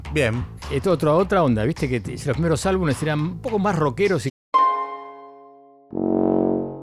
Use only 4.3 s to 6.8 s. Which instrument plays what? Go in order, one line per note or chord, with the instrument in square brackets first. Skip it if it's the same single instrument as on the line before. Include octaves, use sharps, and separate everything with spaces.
[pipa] C#3 C6
[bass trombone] F#1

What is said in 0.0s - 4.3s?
Bien. Esto otra, otra onda, viste que los primeros álbumes eran un poco más rockeros, si